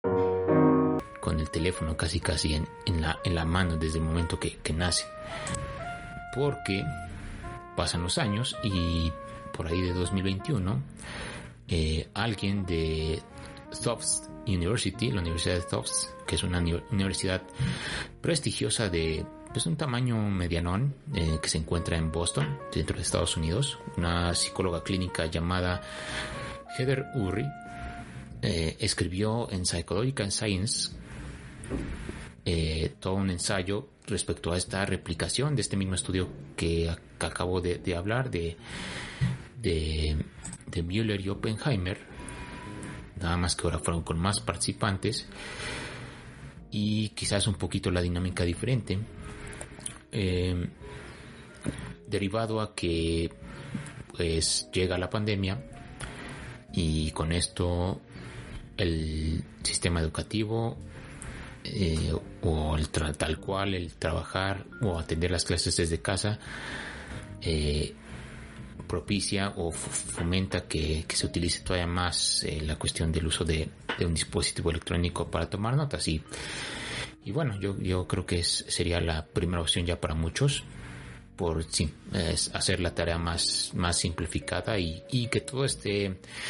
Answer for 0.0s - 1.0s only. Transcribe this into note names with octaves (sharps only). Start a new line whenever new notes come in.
F#2 A#4
D#3 F#3 C4 D#4